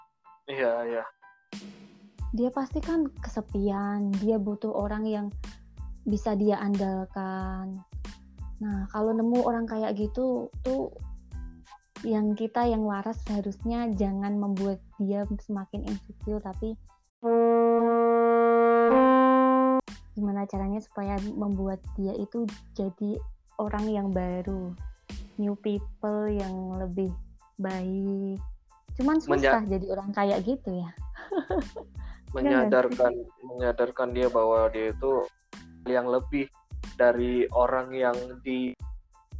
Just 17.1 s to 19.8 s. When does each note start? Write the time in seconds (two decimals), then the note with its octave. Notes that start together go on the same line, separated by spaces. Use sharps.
17.25 A#3
17.80 A#3
18.91 C4